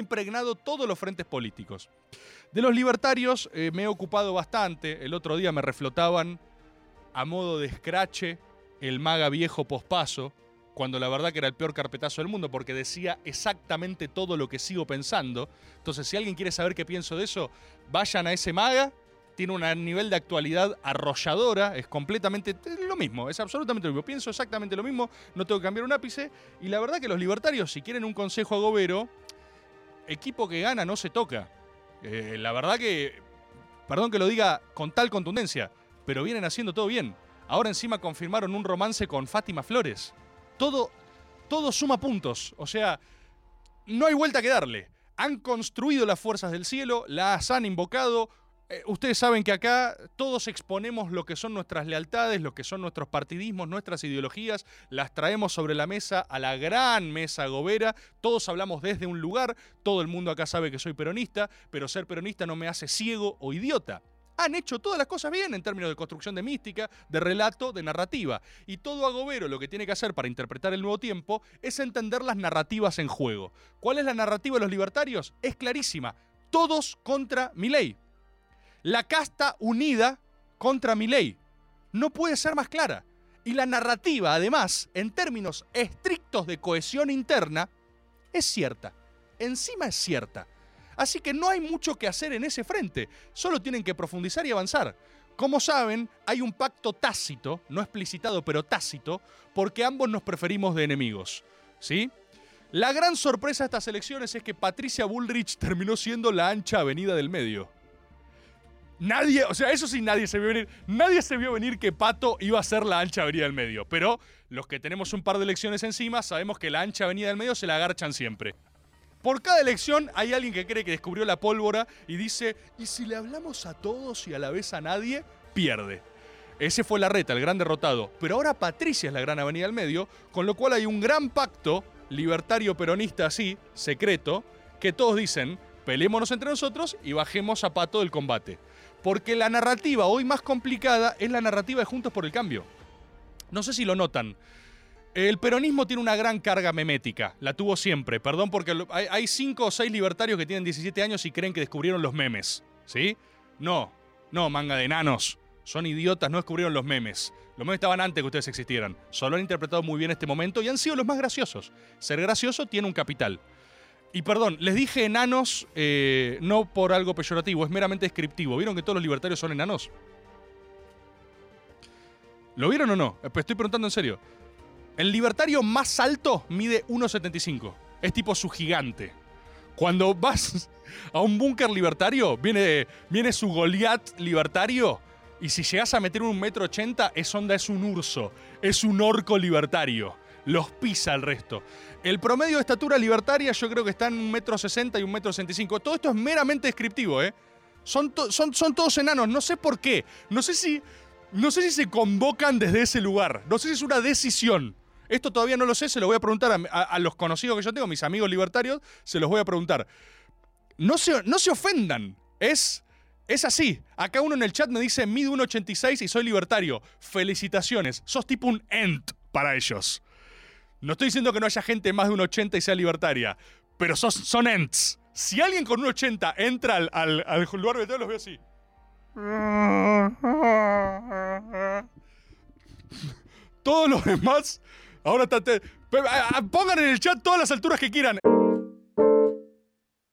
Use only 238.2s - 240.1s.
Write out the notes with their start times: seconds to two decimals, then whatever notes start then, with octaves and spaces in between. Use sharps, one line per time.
238.24 G3 A#3 D#4 A4 C5
238.97 A3 D4 A4 C5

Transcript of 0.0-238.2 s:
ha impregnado todos los frentes políticos. De los libertarios eh, me he ocupado bastante. El otro día me reflotaban a modo de escrache el maga viejo pospaso, cuando la verdad que era el peor carpetazo del mundo, porque decía exactamente todo lo que sigo pensando. Entonces, si alguien quiere saber qué pienso de eso, vayan a ese maga tiene un nivel de actualidad arrolladora, es completamente lo mismo, es absolutamente lo mismo. Pienso exactamente lo mismo, no tengo que cambiar un ápice. Y la verdad que los libertarios, si quieren un consejo agobero, equipo que gana no se toca. Eh, la verdad que, perdón que lo diga con tal contundencia, pero vienen haciendo todo bien. Ahora encima confirmaron un romance con Fátima Flores. Todo, todo suma puntos, o sea, no hay vuelta que darle. Han construido las fuerzas del cielo, las han invocado, eh, ustedes saben que acá todos exponemos lo que son nuestras lealtades, lo que son nuestros partidismos, nuestras ideologías, las traemos sobre la mesa a la gran mesa gobera, todos hablamos desde un lugar, todo el mundo acá sabe que soy peronista, pero ser peronista no me hace ciego o idiota. Han hecho todas las cosas bien en términos de construcción de mística, de relato, de narrativa. Y todo agobero lo que tiene que hacer para interpretar el nuevo tiempo es entender las narrativas en juego. ¿Cuál es la narrativa de los libertarios? Es clarísima. Todos contra mi ley la casta unida contra mi ley. No puede ser más clara. Y la narrativa, además, en términos estrictos de cohesión interna, es cierta. Encima es cierta. Así que no hay mucho que hacer en ese frente. Solo tienen que profundizar y avanzar. Como saben, hay un pacto tácito, no explicitado, pero tácito, porque ambos nos preferimos de enemigos. ¿Sí? La gran sorpresa de estas elecciones es que Patricia Bullrich terminó siendo la ancha avenida del medio. Nadie, o sea, eso sí nadie se vio venir. Nadie se vio venir que Pato iba a ser la ancha avenida del medio. Pero los que tenemos un par de elecciones encima sabemos que la ancha avenida del medio se la agarchan siempre. Por cada elección hay alguien que cree que descubrió la pólvora y dice, ¿y si le hablamos a todos y a la vez a nadie? Pierde. Ese fue la reta, el gran derrotado. Pero ahora Patricia es la gran avenida del medio, con lo cual hay un gran pacto libertario peronista así, secreto, que todos dicen, peleémonos entre nosotros y bajemos a Pato del combate. Porque la narrativa hoy más complicada es la narrativa de Juntos por el Cambio. No sé si lo notan. El peronismo tiene una gran carga memética, la tuvo siempre. Perdón porque hay cinco o seis libertarios que tienen 17 años y creen que descubrieron los memes. ¿Sí? No, no, manga de enanos. Son idiotas, no descubrieron los memes. Los memes estaban antes que ustedes existieran. Solo han interpretado muy bien este momento y han sido los más graciosos. Ser gracioso tiene un capital. Y perdón, les dije enanos eh, no por algo peyorativo, es meramente descriptivo. ¿Vieron que todos los libertarios son enanos? ¿Lo vieron o no? Eh, pues estoy preguntando en serio. El libertario más alto mide 1,75. Es tipo su gigante. Cuando vas a un búnker libertario, viene, viene su Goliath libertario. Y si llegas a meter un metro ochenta, es onda, es un urso. Es un orco libertario. Los pisa el resto. El promedio de estatura libertaria yo creo que está en un metro sesenta y un metro sesenta y cinco. Todo esto es meramente descriptivo, ¿eh? Son, todos enanos, no sé por qué. No sé si. No sé si se convocan desde ese lugar. No sé si es una decisión. Esto todavía no lo sé, se lo voy a preguntar a los conocidos que yo tengo, mis amigos libertarios, se los voy a preguntar. No se, no se ofendan, es, es así. Acá uno en el chat me dice, mido 1,86 y soy libertario. Felicitaciones, sos tipo un ent para ellos. No estoy diciendo que no haya gente más de un 80 y sea libertaria, pero sos, son ents. Si alguien con un 80 entra al, lugar de los veo así. Todos los demás. Ahora está. pongan en el chat todas las alturas que quieran.